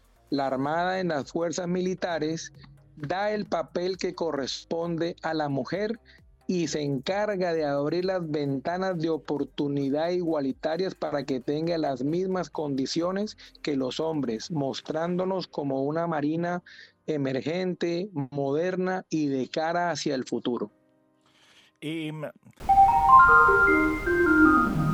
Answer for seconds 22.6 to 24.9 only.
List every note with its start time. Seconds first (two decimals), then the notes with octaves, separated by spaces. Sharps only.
22.69 G5
22.88 A#5
23.09 C6
23.19 F6
23.28 A#4 D#6
23.47 G4 F6
23.67 D#4 C7
24.06 F4 G6
24.19 F4
24.26 D#4 F6
24.37 D#4
24.45 C4 D#6
24.56 A#3
24.65 G3
24.75 D#3